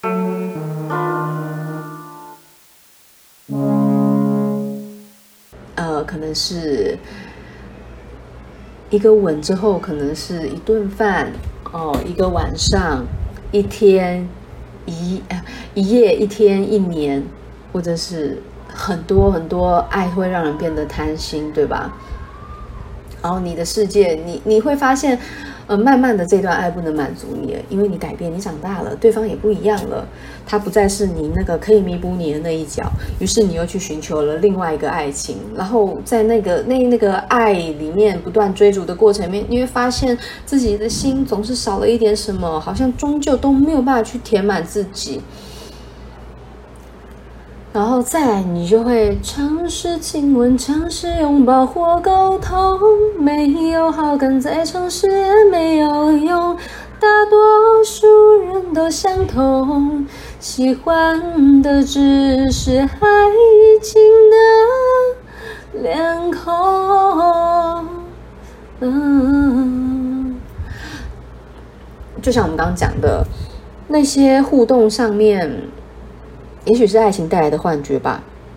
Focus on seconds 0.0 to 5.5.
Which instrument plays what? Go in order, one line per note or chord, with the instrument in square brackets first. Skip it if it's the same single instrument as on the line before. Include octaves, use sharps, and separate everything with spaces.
[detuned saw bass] F#3 [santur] A3
[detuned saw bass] D#3
[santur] D4 F4 B4
[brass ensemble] C#3 G#3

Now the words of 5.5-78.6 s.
呃，可能是一个吻之后，可能是一顿饭，哦，一个晚上，一天，一一夜，一天，一年，或者是。很多很多爱会让人变得贪心，对吧？然后你的世界，你你会发现，呃，慢慢的这段爱不能满足你了，因为你改变，你长大了，对方也不一样了，他不再是你那个可以弥补你的那一角，于是你又去寻求了另外一个爱情，然后在那个那那个爱里面不断追逐的过程里面，你会发现自己的心总是少了一点什么，好像终究都没有办法去填满自己。然后再来，你就会尝试亲吻，尝试拥抱或沟通，没有好感再尝试也没有用，大多数人都相同，喜欢的只是爱情的脸孔。嗯，就像我们刚刚讲的。那些互动上面，也许是爱情带来的幻觉吧。